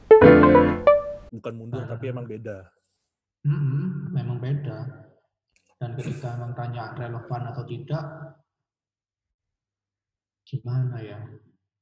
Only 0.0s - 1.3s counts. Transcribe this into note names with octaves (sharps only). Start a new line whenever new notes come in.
A4
F2 D3 A3 D4 F4 B4
C5
B4
D5